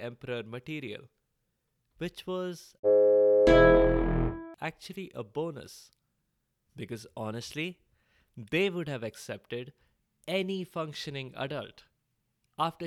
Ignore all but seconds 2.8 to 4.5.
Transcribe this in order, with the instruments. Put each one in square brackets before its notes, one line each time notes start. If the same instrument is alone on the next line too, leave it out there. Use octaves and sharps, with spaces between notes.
[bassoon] G#2
[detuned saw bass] E1 [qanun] E4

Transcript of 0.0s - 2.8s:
emperor material, which was